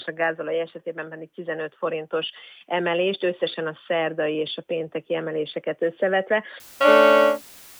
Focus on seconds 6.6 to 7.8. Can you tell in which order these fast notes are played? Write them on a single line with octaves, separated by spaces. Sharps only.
C#4 D4 A3